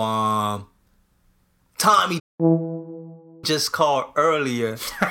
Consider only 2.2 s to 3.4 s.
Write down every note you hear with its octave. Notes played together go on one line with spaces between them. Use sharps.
E3